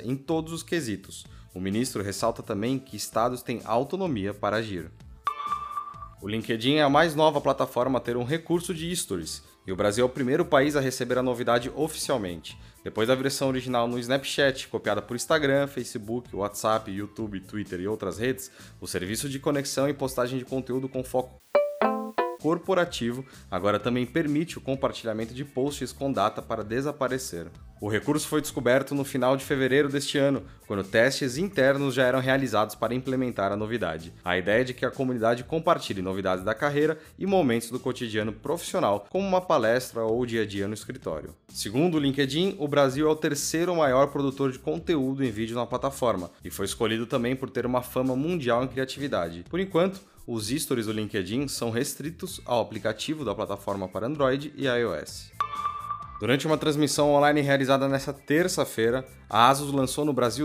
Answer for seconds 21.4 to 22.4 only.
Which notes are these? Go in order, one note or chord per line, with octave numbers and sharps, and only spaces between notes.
D5
A3 C4
F4 B4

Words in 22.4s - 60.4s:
corporativo agora também permite o compartilhamento de posts com data para desaparecer. O recurso foi descoberto no final de fevereiro deste ano, quando testes internos já eram realizados para implementar a novidade. A ideia é de que a comunidade compartilhe novidades da carreira e momentos do cotidiano profissional, como uma palestra ou dia a dia no escritório. Segundo o LinkedIn, o Brasil é o terceiro maior produtor de conteúdo em vídeo na plataforma e foi escolhido também por ter uma fama mundial em criatividade. Por enquanto, os stories do LinkedIn são restritos ao aplicativo da plataforma para Android e iOS. Durante uma transmissão online realizada nesta terça-feira, a Asus lançou no Brasil